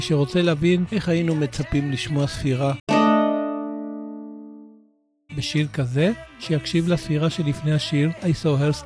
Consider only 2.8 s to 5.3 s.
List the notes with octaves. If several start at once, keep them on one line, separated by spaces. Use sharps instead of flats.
A3 D4 D#5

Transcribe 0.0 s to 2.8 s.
שרוצה להבין איך היינו מצפים לשמוע ספירה